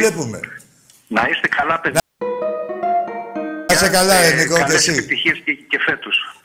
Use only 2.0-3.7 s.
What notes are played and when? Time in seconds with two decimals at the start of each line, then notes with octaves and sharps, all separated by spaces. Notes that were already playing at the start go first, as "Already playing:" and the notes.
2.21 B4
2.42 D#5
2.69 F#4
2.83 F5
3.08 A#4
3.35 D#4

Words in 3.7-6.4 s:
Να είσαι καλά, Ε, Νικό, και καλές εσύ. επιτυχίες και, και φέτος.